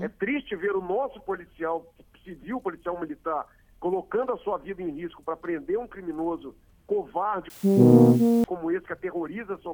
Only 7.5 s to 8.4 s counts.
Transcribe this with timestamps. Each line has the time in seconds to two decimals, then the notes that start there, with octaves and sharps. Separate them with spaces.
7.63 G3
7.76 B2 D#3
7.91 A#3
8.19 A#3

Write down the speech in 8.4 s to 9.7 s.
como esse que aterroriza a sua